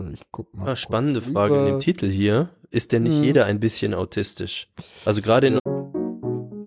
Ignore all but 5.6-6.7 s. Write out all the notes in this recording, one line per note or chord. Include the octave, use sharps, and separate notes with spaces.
C#3 F#3 C#4 G#4
F#3 A#3 D#4 F#4
B2 G#3 D#4 F#4
G#3